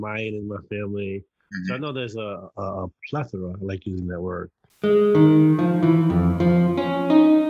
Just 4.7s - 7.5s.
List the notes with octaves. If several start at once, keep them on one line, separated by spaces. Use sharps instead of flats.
G#3
D#3
F3
E3
F2
F3
C#4
D#4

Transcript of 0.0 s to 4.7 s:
Mayan in my family. So I Mhm. know there's a, a, plethora, I like using that word,